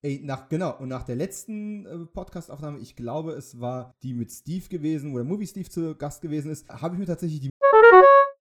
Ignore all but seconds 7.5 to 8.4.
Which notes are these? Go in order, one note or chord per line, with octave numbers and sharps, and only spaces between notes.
C#5
A4
A#4
F#4
C#5